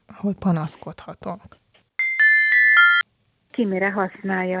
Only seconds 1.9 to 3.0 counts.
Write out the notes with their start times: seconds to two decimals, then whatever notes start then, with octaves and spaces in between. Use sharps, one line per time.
1.99 C7
2.20 A6
2.52 B6
2.77 F6